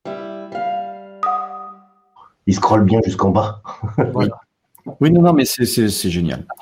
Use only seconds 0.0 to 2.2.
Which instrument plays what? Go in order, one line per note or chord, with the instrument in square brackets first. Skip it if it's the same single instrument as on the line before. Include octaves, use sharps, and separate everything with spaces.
[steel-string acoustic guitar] G3 E4
G3 F5
[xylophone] F#5 D#6